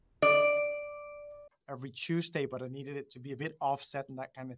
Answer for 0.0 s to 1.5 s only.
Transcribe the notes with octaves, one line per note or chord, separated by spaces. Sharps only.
D5